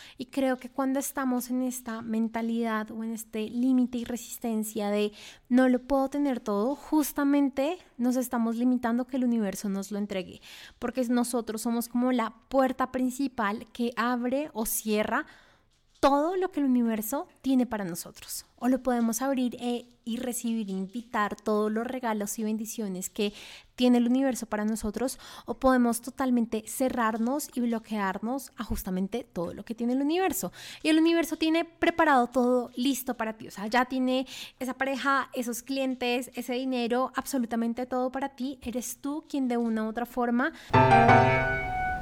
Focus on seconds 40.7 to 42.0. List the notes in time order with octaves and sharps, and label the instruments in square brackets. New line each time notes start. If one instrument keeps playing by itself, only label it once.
[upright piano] C3 A5
A#3 G5
C3 F#5